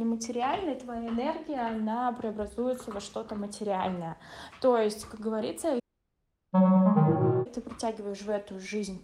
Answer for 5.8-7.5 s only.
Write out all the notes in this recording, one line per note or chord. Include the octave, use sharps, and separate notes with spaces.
F#3
F#3
F#3
G#3
D#3
A2
B2